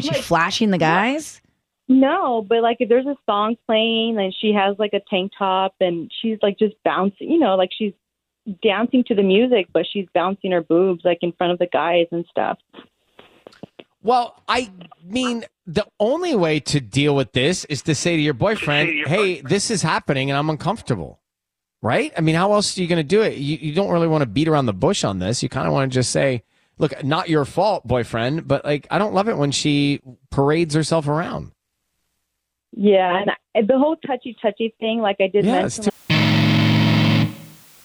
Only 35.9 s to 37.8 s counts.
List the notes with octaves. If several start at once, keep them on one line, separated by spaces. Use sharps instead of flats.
A2 D#3